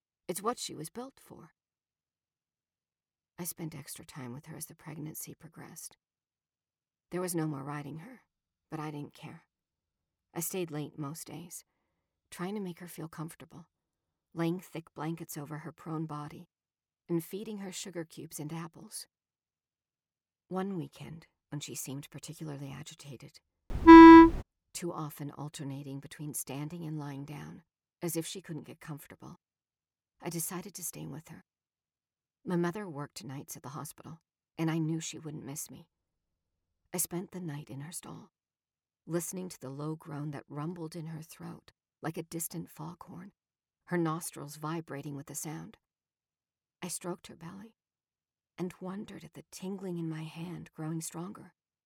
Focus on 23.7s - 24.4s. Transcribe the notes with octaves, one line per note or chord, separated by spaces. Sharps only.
E4